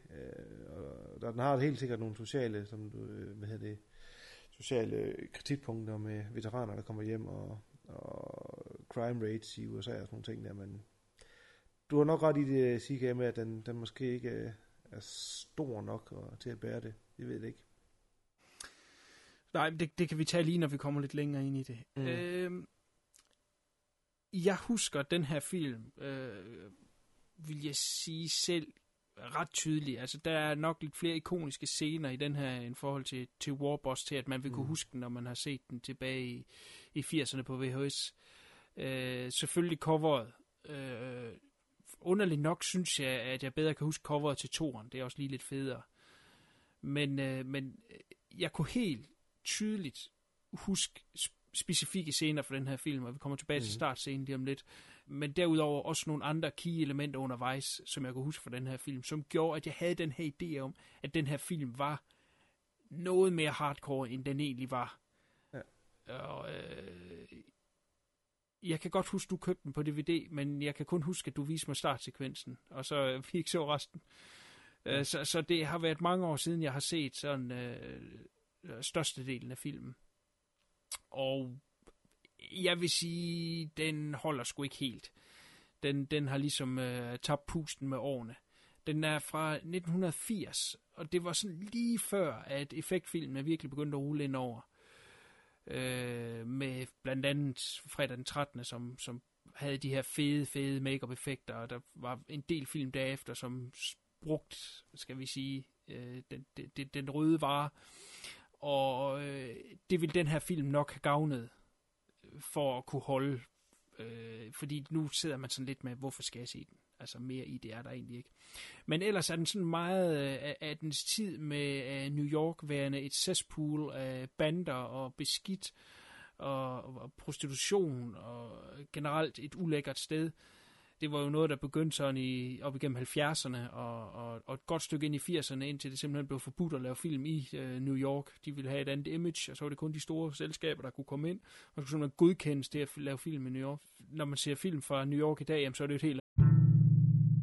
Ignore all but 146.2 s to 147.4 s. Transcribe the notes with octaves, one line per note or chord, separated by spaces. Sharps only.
A#2 D3 E3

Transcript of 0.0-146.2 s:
Øh, og der, den har helt sikkert nogle sociale, som du, øh, hvad hedder det, sociale kritikpunkter med veteraner, der kommer hjem, og, og crime rates i USA og sådan nogle ting der, men du har nok ret i det, CK, med, at den, den måske ikke øh, er stor nok og, til at bære det. Jeg ved det ikke. Nej, det, det kan vi tage lige, når vi kommer lidt længere ind i det. Mm. Øhm, jeg husker den her film, øh, vil jeg sige selv, ret tydeligt. Altså, der er nok lidt flere ikoniske scener i den her, i forhold til, til Warboss, til at man vil kunne Mm. huske den, når man har set den tilbage i, i 80'erne på VHS. Øh, selvfølgelig coveret. Øh, underligt nok synes jeg, at jeg bedre kan huske coveret til toren. Det er også lige lidt federe. Men, øh, men jeg kunne helt tydeligt huske specifikke scener for den her film, og vi kommer tilbage mm. til Mhm. startscenen lige om lidt. Men derudover også nogle andre key elementer undervejs, som jeg kunne huske fra den her film, som gjorde, at jeg havde den her idé om, at den her film var noget mere hardcore, end den egentlig var. Ja. Og, øh, jeg kan godt huske, du købte den på DVD, men jeg kan kun huske, at du viste mig startsekvensen, og så øh, vi ikke så resten. Øh, så, så det har været mange år siden, jeg har set sådan øh, størstedelen af filmen. Og jeg vil sige, den holder sgu ikke helt. Den, den har ligesom øh, tabt pusten med årene. Den er fra 1980, og det var sådan lige før, at effektfilmen virkelig begyndte at rulle ind over. Øh, med blandt andet fredag den 13., som, som havde de her fede, fede makeup effekter og der var en del film derefter, som brugt, skal vi sige, øh, den, den, den røde vare. Og øh, det vil den her film nok have gavnet øh, for at kunne holde. Øh, fordi nu sidder man sådan lidt med, hvorfor skal jeg se den? Altså mere i det er der egentlig ikke. Men ellers er den sådan meget øh, af, af dens tid med øh, New York værende et cesspool af bander og beskidt og, og prostitution og generelt et ulækkert sted. Det var jo noget, der begyndte sådan i, op igennem 70'erne og, og, og et godt stykke ind i 80'erne, indtil det simpelthen blev forbudt at lave film i øh, New York. De ville have et andet image, og så var det kun de store selskaber, der kunne komme ind. Og skulle simpelthen godkendes det at lave film i New York. Når man ser film fra New York i dag, jamen, så er det et helt